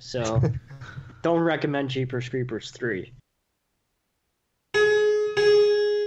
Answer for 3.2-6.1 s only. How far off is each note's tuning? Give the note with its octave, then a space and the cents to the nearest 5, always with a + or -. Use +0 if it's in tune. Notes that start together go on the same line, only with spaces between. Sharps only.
G#4 +25
G#4 +0